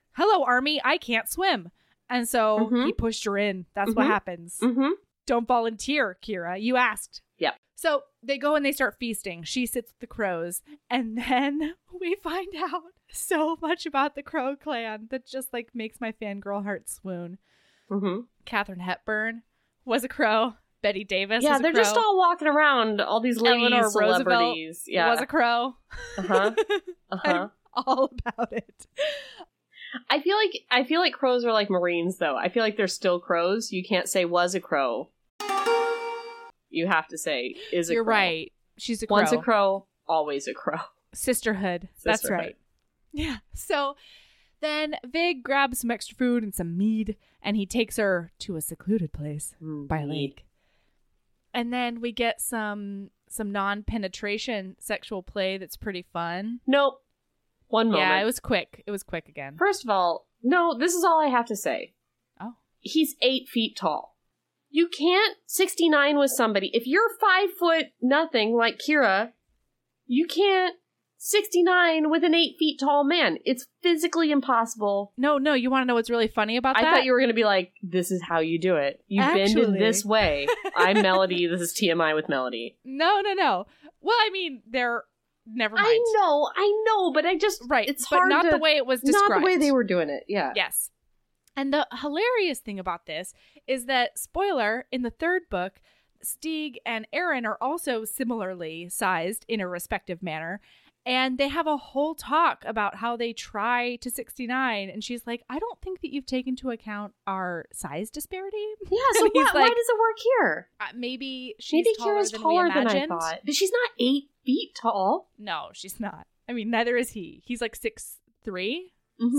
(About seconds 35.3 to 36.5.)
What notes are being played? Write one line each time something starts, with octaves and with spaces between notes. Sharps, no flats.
G#4
G4
C#5
A#4